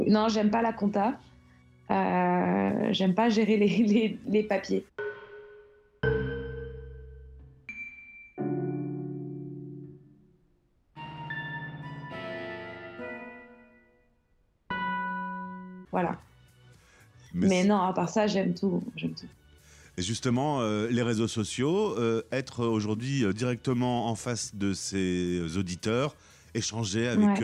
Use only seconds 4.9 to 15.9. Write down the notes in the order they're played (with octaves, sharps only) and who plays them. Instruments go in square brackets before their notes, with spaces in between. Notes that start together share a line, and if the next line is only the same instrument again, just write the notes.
[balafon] G#4
[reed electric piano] C2 [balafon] A4 A#4
[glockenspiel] D7
[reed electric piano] C#3 F3 G#3 D4 F4 F#4
[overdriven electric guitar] C#2 D#3 [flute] A#5
[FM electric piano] A6
[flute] B5
[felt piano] A#2 F#3 C4 [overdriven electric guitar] F4 A4 [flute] E5
[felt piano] A#3 D#5 [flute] B4
[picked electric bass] F#3 [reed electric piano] B5 F#6